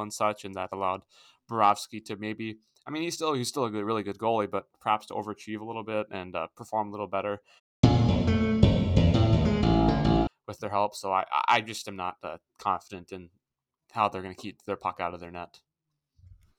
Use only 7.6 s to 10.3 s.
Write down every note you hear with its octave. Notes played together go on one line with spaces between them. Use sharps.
A#2
F2
A3
F2
E2
A2
D#2
G#3
A1
D3
A1